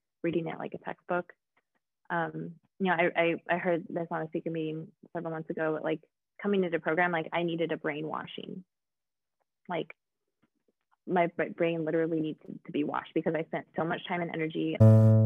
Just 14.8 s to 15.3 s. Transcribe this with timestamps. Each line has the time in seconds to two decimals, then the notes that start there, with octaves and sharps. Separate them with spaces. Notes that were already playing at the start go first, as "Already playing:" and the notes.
Already playing: A2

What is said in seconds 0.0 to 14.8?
reading it like a textbook. Um, you know, I, I, I heard this on a speaker meeting several months ago, but like coming into the program, like I needed a brainwashing. Like my brain literally needs to be washed because I spent so much time and energy